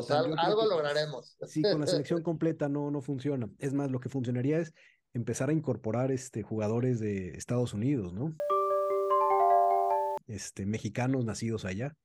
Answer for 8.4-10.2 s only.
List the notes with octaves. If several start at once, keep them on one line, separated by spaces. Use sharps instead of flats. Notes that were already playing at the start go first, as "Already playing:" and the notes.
Already playing: D5
G4 D6
D5
G4
D5 C6
A5
G4 G5
F5
D5 F5
G4 G5
D5 A5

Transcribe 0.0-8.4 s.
Pues algo lograremos. Sí, con la selección completa no, no funciona. Es más, lo que funcionaría es empezar a incorporar este, jugadores de Estados Unidos, ¿no?